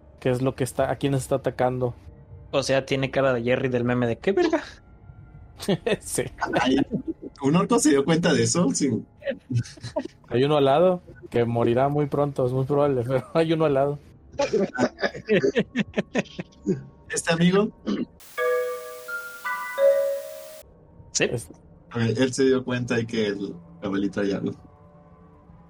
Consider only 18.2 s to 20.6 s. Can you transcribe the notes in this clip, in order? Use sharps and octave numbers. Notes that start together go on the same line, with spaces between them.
B4 D#5 D6 G#6 C#7
F6
B5 D6 F#6 B6
C#5 D#5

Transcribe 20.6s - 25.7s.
Sí. él se dio cuenta de que el abuelito ya no.